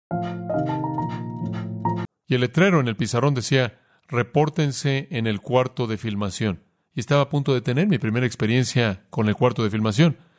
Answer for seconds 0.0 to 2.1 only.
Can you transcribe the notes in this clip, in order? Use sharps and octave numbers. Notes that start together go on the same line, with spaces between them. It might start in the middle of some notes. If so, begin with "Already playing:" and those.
A2 F3 F5
D#5
C3 D#3 F5
A5
A#5
A#2 F3 A#5
A2 F3
A2 F3 A#5